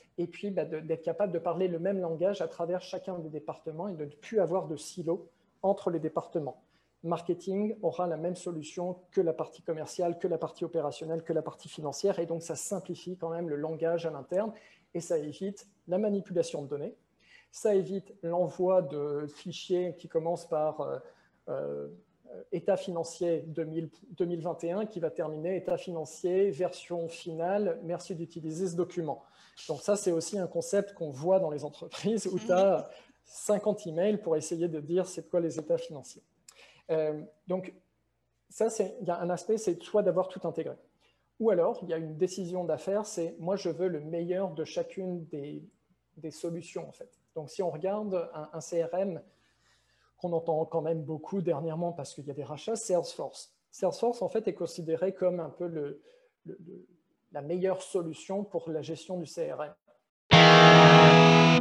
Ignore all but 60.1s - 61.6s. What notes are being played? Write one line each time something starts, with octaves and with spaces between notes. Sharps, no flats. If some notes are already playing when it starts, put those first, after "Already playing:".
D#3 E3 B3 G#4 F5